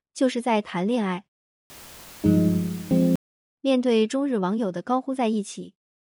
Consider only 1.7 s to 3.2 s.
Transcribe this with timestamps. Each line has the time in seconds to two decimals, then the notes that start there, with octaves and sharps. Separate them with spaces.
2.24 G2 F3 G#3 D#4
2.91 F3 G#3 C4